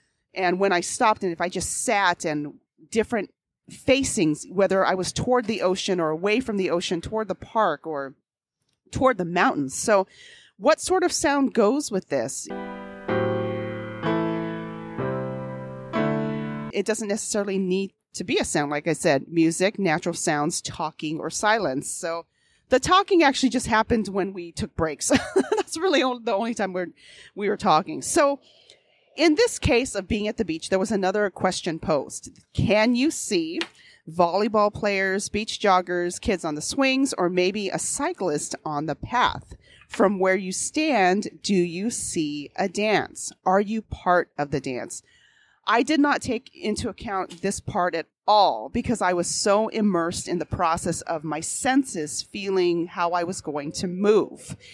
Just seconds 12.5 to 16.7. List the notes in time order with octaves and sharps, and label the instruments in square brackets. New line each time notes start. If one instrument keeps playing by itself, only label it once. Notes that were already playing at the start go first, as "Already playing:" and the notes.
Already playing: [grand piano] G3 B3 E4 G4
A2 F#3 C4 G4
E3 A3 E4 A4
C3 G3 C4 E4
D3 A3 E4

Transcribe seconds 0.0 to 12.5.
and when I stopped and if I just sat and different facings, whether I was toward the ocean or away from the ocean, toward the park or toward the mountains. So what sort of sound goes with this?